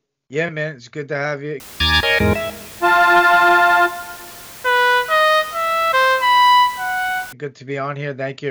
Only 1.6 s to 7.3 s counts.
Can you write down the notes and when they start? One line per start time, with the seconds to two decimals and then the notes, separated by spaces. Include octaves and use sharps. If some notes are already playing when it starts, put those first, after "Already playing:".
1.80 D#2 G#5 A#5 D6 G#6 A6
2.03 A#4 C#5 D#5 G#5
2.20 E2 G#2 G#3 A#4
2.35 E5
2.83 F4 A5
4.66 B4
5.10 D#5
5.54 E5
5.94 C5
6.22 B5
6.79 F#5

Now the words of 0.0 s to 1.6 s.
yeah, man, it's good to have you.